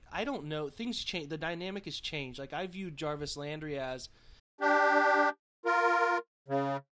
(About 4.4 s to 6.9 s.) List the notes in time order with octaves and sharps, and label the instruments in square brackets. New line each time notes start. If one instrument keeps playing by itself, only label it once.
[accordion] D4 G4
F4 A#4
C#3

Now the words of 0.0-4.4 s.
I don't know. Things change. The dynamic has changed. Like I viewed Jarvis Landry as